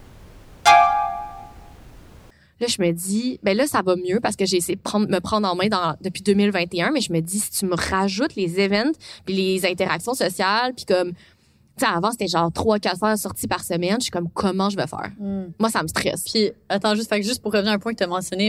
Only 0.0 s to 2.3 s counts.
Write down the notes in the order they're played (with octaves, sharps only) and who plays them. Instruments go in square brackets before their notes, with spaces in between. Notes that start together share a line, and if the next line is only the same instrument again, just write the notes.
[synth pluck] F5 G5 G#5 D6